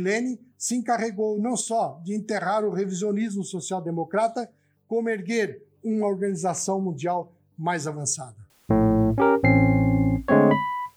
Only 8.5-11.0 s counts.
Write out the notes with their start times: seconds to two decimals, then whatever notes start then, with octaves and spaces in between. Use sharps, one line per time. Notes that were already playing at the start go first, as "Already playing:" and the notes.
8.69 A#1 A2
9.18 C#4 G4 A#4
9.43 A1 C4 C#4 C7
10.28 D3 G#3 A3 C4 C#5
10.51 B5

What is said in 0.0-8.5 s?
Lenin, se encarregou não só de enterrar o revisionismo social-democrata, como erguer uma organização mundial mais avançada.